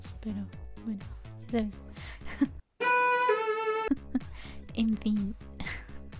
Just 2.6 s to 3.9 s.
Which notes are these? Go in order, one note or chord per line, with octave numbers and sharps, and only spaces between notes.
B4
A4